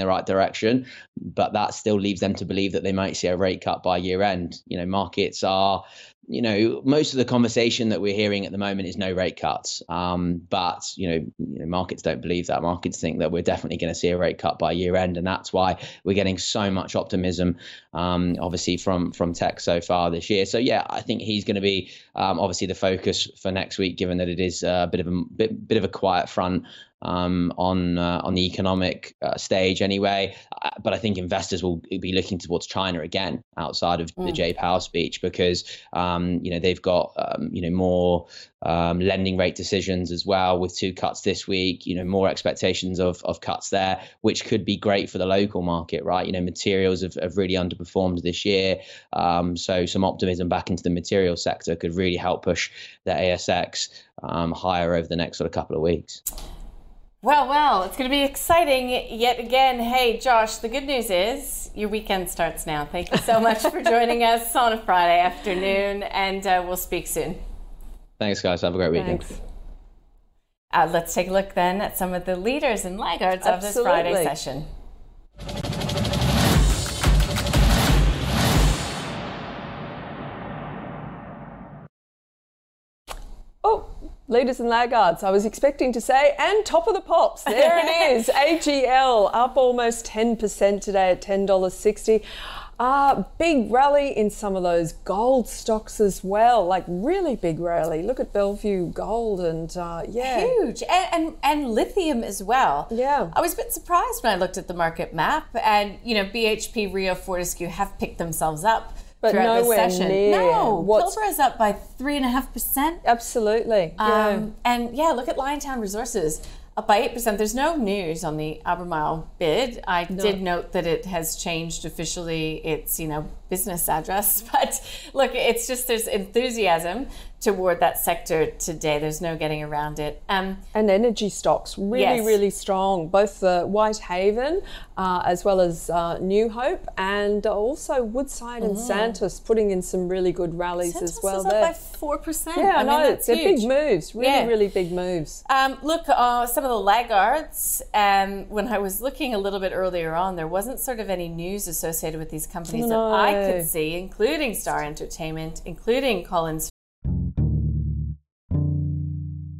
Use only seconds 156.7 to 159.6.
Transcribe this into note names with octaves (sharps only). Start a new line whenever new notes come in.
C2 F2
D2 A2 D#3
F2 D3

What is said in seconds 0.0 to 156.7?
the right direction, but that still leaves them to believe that they might see a rate cut by year end. You know, markets are you know, most of the conversation that we're hearing at the moment is no rate cuts. Um, but you know, you know, markets don't believe that. Markets think that we're definitely going to see a rate cut by year end, and that's why we're getting so much optimism, um, obviously from from tech so far this year. So yeah, I think he's going to be um, obviously the focus for next week, given that it is a bit of a bit, bit of a quiet front um, on uh, on the economic uh, stage anyway. Uh, but I think investors will be looking towards China again outside of mm. the Jay Powell speech because um, you know they've got um, you know more um, lending rate decisions as well with two cuts this week. You know more expectations of of cuts there, which could be great for the local market, right? You know materials have, have really underperformed this year, um, so some optimism back into the material sector could really help push the ASX um, higher over the next sort of couple of weeks. Well, well, it's going to be exciting yet again. Hey, Josh, the good news is your weekend starts now. Thank you so much for joining us on a Friday afternoon, and uh, we'll speak soon. Thanks, guys. Have a great weekend. Uh, let's take a look then at some of the leaders and laggards Absolutely. of this Friday session. Leaders and laggards, I was expecting to say, and top of the pops. There it is. AGL up almost 10% today at $10.60. Uh, big rally in some of those gold stocks as well, like really big rally. Look at Bellevue Gold and uh, yeah, huge, and, and, and lithium as well. Yeah, I was a bit surprised when I looked at the market map, and you know BHP, Rio, Fortescue have picked themselves up but throughout nowhere this session. Near. No, What's... Pilbara is up by three and a half percent. Absolutely. Um, yeah. And yeah, look at Liontown Resources up by eight percent. There's no news on the Albemarle bid. I no. did note that it has changed officially its you know business address, but look, it's just there's enthusiasm toward that sector today. There's no getting around it. Um, and energy stocks really, yes. really strong. Both the Whitehaven uh, as well as uh, New Hope and also Woodside and mm. Santos putting in some really good rallies Santos as well. Is up by four percent. Yeah, I, know they're huge. big moves. Really, yeah. really big moves. Um, look, uh, some of the laggards. Um, when I was looking a little bit earlier on, there wasn't sort of any news associated with these companies no. that I could see, including Star Entertainment, including Collins